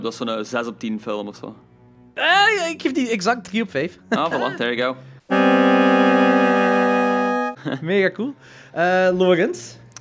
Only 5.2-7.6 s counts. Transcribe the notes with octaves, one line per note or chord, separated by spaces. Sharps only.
G3 B3 C4 D#5 G#5